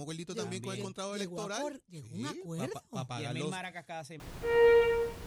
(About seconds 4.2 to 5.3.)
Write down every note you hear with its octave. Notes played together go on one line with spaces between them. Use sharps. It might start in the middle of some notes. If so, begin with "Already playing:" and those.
A#4